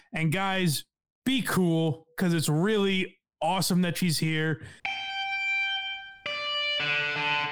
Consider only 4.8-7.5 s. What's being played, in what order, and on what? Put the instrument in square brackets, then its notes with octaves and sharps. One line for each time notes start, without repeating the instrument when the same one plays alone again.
[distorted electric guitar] G5
D5
D3
D3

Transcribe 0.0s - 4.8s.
And guys, be cool because it's really awesome that she's here.